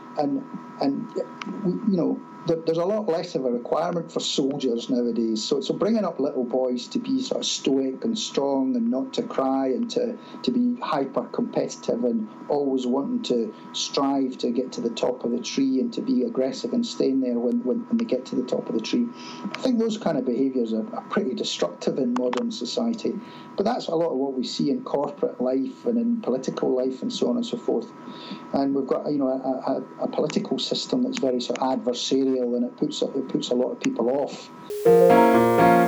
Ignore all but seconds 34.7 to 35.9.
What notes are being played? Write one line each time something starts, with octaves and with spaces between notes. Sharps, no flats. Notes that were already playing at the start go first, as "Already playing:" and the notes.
Already playing: G#4
F3 A#4
C5
A#3 C#4 E4
A#5
A#2
F3 A#3 C#4 F4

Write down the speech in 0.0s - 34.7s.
and and you know there's a lot less of a requirement for soldiers nowadays. So, so bringing up little boys to be sort of stoic and strong and not to cry and to, to be hyper competitive and always wanting to strive to get to the top of the tree and to be aggressive and staying there when, when, when they get to the top of the tree. I think those kind of behaviours are, are pretty destructive in modern society. But that's a lot of what we see in corporate life and in political life and so on and so forth. And we've got you know a, a, a political system that's very sort of adversarial and it puts it puts a lot of people off